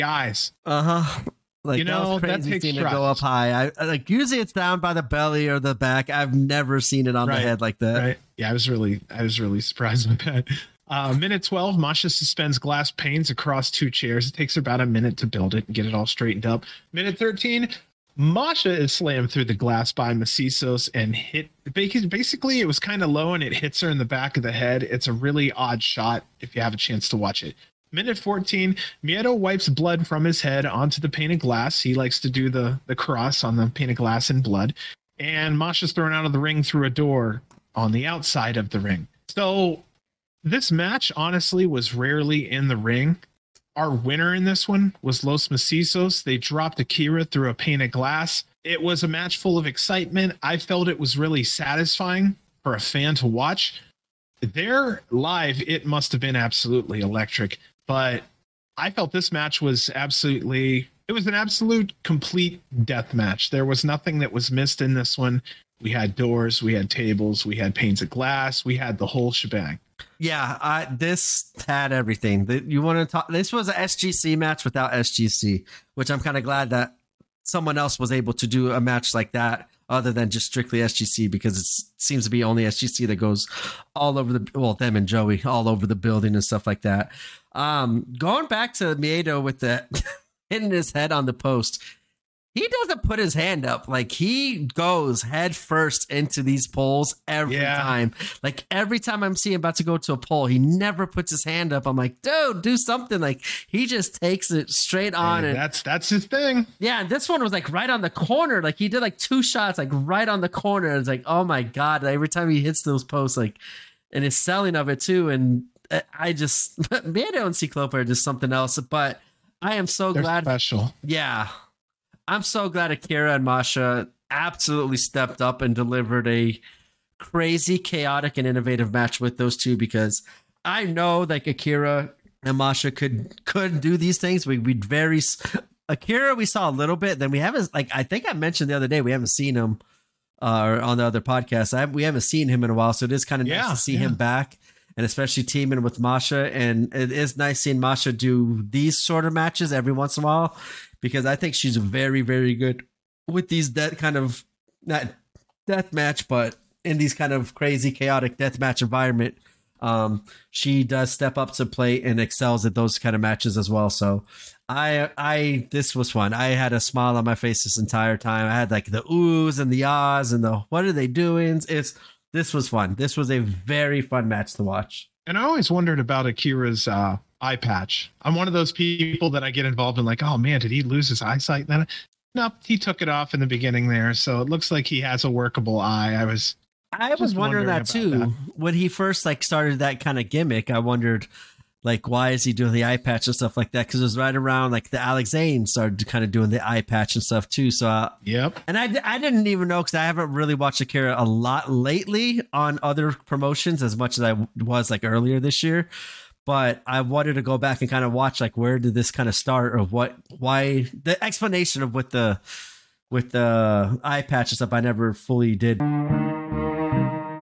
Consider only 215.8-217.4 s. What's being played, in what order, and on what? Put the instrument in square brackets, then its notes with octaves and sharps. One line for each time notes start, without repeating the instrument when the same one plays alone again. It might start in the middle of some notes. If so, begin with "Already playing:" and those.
Already playing: [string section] D3
[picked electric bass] D3 A3 D4 [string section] D#3
[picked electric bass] D2 [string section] D#3
[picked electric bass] C3 G3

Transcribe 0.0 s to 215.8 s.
eyes. uh huh. Like You that know, was crazy takes seeing it go up high. I like usually it's down by the belly or the back. I've never seen it on Right. the head like that. Right. Yeah, I was really I was really surprised with that. Uh, minute 12, Masha suspends glass panes across two chairs. It takes her about a minute to build it and get it all straightened up. Minute 13, Masha is slammed through the glass by Macizos and hit. Basically, it was kind of low and it hits her in the back of the head. It's a really odd shot if you have a chance to watch it. Minute 14, Miedo wipes blood from his head onto the pane of glass. He likes to do the, the cross on the pane of glass in blood. And Masha's thrown out of the ring through a door on the outside of the ring. So this match honestly was rarely in the ring. Our winner in this one was Los Macizos. They dropped Akira through a pane of glass. It was a match full of excitement. I felt it was really satisfying for a fan to watch. There live, it must have been absolutely electric, but I felt this match was absolutely it was an absolute complete death match. There was nothing that was missed in this one. We had doors, we had tables, we had panes of glass, we had the whole shebang. Yeah, I, this had everything. You want to talk? This was an SGC match without SGC, which I'm kind of glad that someone else was able to do a match like that other than just strictly SGC because it seems to be only SGC that goes all over the well them and Joey all over the building and stuff like that. Um, going back to Miedo with the hitting his head on the post. he doesn't put his hand up. Like he goes head first into these poles every Yeah. time. Like every time I'm seeing about to go to a pole, he never puts his hand up. I'm like, dude, do something. Like he just takes it straight on Hey, and that's that's his thing. yeah, and this one was like right on the corner. Like he did like two shots, like right on the corner. It's like, oh my god! Every time he hits those posts, like, and his selling of it too. And I just, Mando and Ciclope are just something else. But I am so They're glad. special. Yeah, I'm so glad Akira and Masha absolutely stepped up and delivered a crazy, chaotic, and innovative match with those two because I know like Akira and Masha could could do these things. We we very Akira we saw a little bit. Then we haven't like I think I mentioned the other day we haven't seen him uh, on the other podcast. I, we haven't seen him in a while, so it is kind of nice Yeah, to see yeah. him back. And especially teaming with Masha, and it is nice seeing Masha do these sort of matches every once in a while, because I think she's very, very good with these that kind of not death match, but in these kind of crazy, chaotic death match environment, um, she does step up to plate and excels at those kind of matches as well. So I, I, this was fun. I had a smile on my face this entire time. I had like the oohs and the ahs and the what are they doing? It's this was fun. This was a very fun match to watch. And I always wondered about Akira's uh, eye patch. I'm one of those people that I get involved in, like, oh man, did he lose his eyesight? Then, nope, he took it off in the beginning there, so it looks like he has a workable eye. I was, I was wondering, wondering that too about when he first like started that kind of gimmick. I wondered like why is he doing the eye patch and stuff like that? Because it was right around like the Alex Zayne started kind of doing the eye patch and stuff too. So uh, yep, and I, I didn't even know because I haven't really watched Akira a lot lately on other promotions as much as I was like earlier this year. But I wanted to go back and kind of watch like where did this kind of start or what why the explanation of what the with the eye patch and stuff I never fully did.